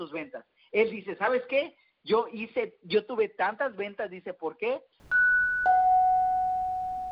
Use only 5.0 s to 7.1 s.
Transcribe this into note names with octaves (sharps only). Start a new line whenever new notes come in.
F#6
F#5